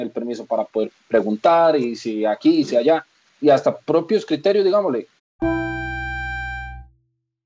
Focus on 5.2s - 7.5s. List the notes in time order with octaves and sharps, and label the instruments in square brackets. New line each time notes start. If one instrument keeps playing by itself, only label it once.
[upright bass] B1 [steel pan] E4 [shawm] G5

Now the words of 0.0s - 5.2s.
el permiso para poder preguntar, y si aquí, y si allá y hasta propios criterios, digámosle,